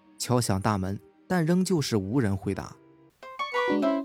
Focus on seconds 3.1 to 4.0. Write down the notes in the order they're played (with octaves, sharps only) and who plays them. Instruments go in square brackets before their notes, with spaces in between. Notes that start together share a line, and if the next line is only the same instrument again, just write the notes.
[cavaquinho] C5
[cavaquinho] D5 C#6 [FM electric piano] C#7
[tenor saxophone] B4 [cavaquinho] A#5 C#6 D6
[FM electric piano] G#3 D4 F#4
[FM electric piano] C#4 [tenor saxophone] E4 [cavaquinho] C5 E5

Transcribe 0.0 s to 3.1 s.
敲响大门，但仍旧是无人回答。